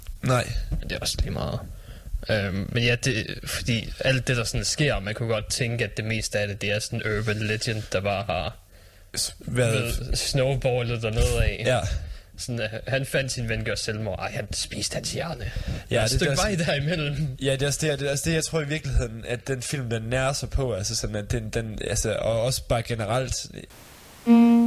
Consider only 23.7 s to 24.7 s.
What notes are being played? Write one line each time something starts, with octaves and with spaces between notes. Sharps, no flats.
A#3